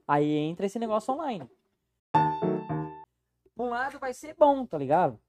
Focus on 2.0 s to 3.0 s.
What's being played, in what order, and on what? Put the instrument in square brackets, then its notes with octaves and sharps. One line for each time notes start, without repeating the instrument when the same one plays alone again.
[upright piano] D#2 A5
D#3 F#3 A3
D#2